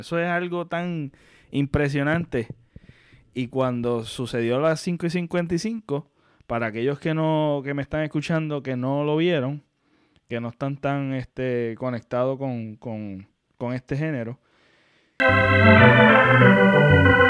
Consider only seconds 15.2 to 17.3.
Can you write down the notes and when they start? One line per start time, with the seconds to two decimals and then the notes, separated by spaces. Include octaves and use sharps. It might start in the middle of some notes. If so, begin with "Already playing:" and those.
Already playing: C4 C5 E5
15.29 G2
15.45 G2
15.61 A3 C5
15.76 B2 B4 D5
15.92 A3
16.08 C4 A4 C5
16.24 B2
16.41 G3 B4
16.57 G3
16.73 D3
16.90 F#2
17.05 C4 B4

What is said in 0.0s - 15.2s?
Eso es algo tan impresionante. Y cuando sucedió las 5 y 55, para aquellos que no, que me están escuchando, que no lo vieron, que no están tan este, conectados con, con, con este género,